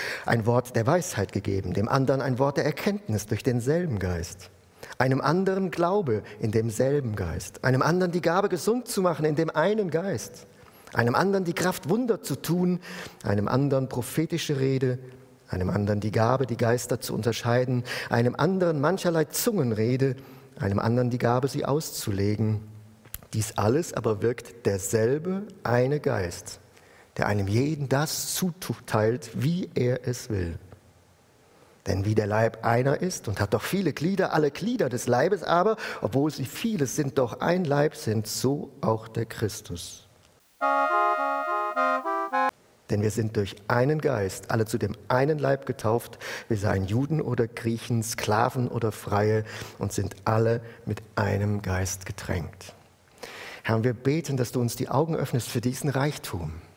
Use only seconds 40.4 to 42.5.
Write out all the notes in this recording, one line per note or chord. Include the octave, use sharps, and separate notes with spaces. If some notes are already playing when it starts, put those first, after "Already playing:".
C#4 D#5 F5
F4 G#4
C#4
F4 G#4
C4 D#5 F5
E4 G4
C4 F#5 G#5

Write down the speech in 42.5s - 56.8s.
Denn wir sind durch einen Geist alle zu dem einen Leib getauft. Wir seien Juden oder Griechen, Sklaven oder Freie und sind alle mit einem Geist getränkt. Herr, wir beten, dass du uns die Augen öffnest für diesen Reichtum,